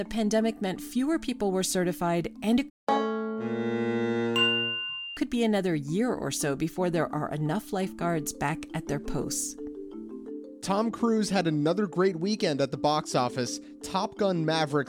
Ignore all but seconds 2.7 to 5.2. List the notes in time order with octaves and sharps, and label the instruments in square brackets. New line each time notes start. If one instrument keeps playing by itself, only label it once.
[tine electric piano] A3 [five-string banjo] C#4
[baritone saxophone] A#2
[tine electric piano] C6 F#6 [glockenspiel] F7